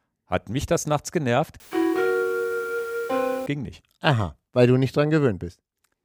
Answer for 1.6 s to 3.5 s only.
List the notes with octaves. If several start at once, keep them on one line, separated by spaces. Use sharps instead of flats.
E4 F#4
F#4 A#4
C4 B4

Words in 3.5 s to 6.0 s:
Ging nicht. Aha, weil du nicht dran gewöhnt bist.